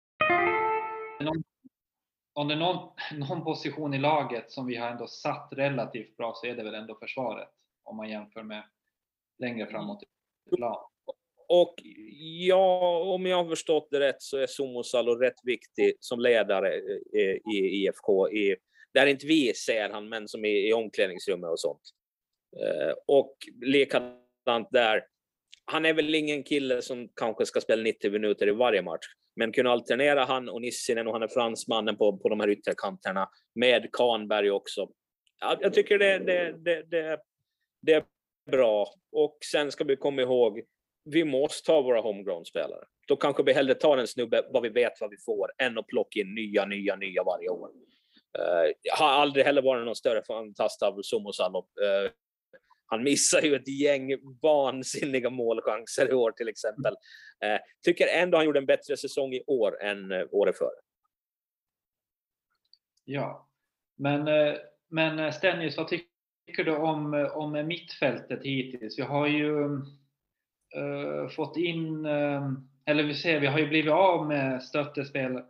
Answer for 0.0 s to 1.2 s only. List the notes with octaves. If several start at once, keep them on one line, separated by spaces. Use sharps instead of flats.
D#5
F4
G4
A4